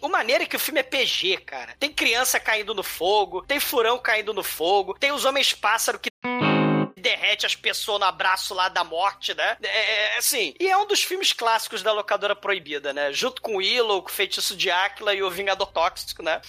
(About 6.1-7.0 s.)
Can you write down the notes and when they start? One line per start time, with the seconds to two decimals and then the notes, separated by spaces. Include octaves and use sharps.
6.24 B3
6.41 D#3 G#3 C4 C#4 F#4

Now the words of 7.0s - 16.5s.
derrete as pessoas no abraço lá da morte, né? É, é, assim. E é um dos filmes clássicos da locadora proibida, né? Junto com o Willow, com o Feitiço de Áquila e o Vingador Tóxico, né?